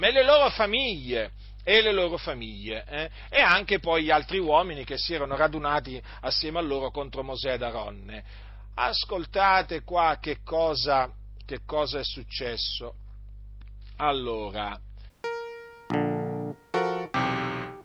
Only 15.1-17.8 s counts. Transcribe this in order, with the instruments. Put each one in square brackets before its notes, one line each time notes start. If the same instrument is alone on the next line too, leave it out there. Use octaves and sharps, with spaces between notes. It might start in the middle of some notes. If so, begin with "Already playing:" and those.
[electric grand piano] A#4
[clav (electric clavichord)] A#1 D3
[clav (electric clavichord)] F3 F#4 [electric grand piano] A4 A#4 F#5
[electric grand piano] B1 E2 C3 [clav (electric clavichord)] G4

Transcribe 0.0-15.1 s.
e le loro famiglie e le loro famiglie, eh? e anche poi gli altri uomini che si erano radunati assieme a loro contro Mosè ed Aronne. Ascoltate qua che cosa, che cosa è successo. Allora,